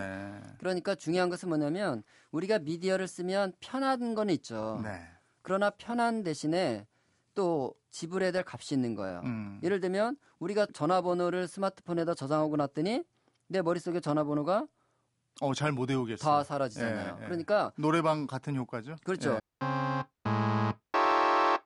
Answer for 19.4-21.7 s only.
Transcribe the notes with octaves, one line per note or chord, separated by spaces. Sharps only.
C#3 C4
A2 G#3
D#4 F4 G4 A4 C#5 E5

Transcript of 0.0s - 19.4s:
네. 그러니까 중요한 것은 뭐냐면 우리가 미디어를 쓰면 편한 건 있죠. 네. 그러나 편한 대신에 또 지불해야 될 값이 있는 거예요. 음. 예를 들면 우리가 전화번호를 스마트폰에다 저장하고 놨더니 내 머릿속에 전화번호가 어, 잘 못 외우겠어요. 다 사라지잖아요. 예, 예. 그러니까 노래방 같은 효과죠. 그렇죠.